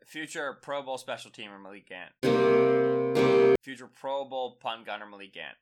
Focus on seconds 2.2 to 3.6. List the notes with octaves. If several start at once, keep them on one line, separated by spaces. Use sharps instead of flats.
C3 G3 A#3
C3 G3 A#3